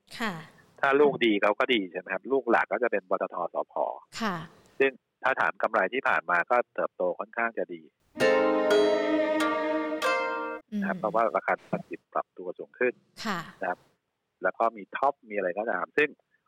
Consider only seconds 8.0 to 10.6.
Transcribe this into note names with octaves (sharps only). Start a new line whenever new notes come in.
G#3 C4 D#4 A4 F5 A#5
G#4 E5
A#3
A#3 C5 F5